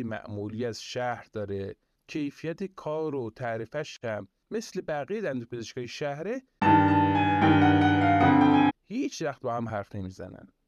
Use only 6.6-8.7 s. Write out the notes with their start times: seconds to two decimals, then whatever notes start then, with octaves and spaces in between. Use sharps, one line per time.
6.61 G2 A5
6.66 D#3
6.88 A5
7.15 G#5
7.41 G2 D#3 G5
7.61 F#5
7.81 F#5
8.01 F5
8.20 F2 D3 F#5
8.41 G5
8.54 G#5